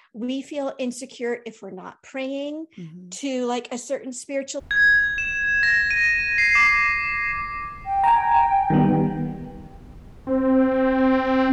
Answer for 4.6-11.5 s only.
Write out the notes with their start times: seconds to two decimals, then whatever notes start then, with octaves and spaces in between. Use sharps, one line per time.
4.71 G#6
5.18 E7
5.63 A#6
5.91 D#7
6.38 C7
6.55 D6
7.86 G5
8.04 G#5 A#5
8.70 D#3 G3 B3
10.27 C4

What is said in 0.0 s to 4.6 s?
we feel insecure if we're not praying mm-hmm. to like a certain spiritual